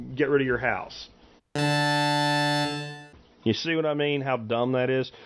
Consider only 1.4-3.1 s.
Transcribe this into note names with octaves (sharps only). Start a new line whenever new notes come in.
D3 A5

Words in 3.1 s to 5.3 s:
You see what I mean? How dumb that is?